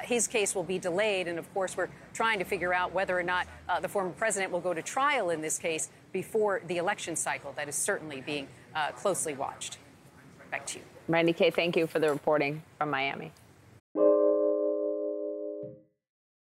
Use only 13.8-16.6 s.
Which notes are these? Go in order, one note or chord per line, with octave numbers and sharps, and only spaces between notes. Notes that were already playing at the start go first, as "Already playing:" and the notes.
D#4 G#4 C5 D5